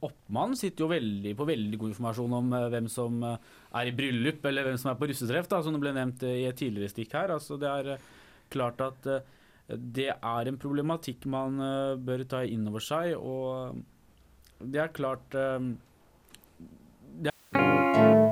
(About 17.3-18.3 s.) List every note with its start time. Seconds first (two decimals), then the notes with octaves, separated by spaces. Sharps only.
17.55 G2 B2 D3 C#4 F4
17.94 A2 D#3 G3 A3 E5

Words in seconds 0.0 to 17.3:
Oppmann sitter jo veldig, på veldig god informasjon om uh, hvem som uh, er i bryllup eller hvem som er på russetreff, da, som det ble nevnt i et tidligere stikk her. Altså, det er klart at det er en problematikk man bør ta inn over seg. Og det er klart Det